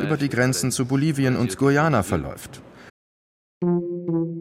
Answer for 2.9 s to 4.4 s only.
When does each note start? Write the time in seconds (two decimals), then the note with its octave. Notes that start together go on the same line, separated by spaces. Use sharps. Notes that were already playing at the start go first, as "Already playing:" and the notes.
3.62 F3
4.08 E3